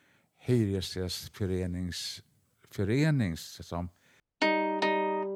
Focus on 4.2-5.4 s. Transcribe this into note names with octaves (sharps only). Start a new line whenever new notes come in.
G3 D#4
G3 D#4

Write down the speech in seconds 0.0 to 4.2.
hyresgästförening som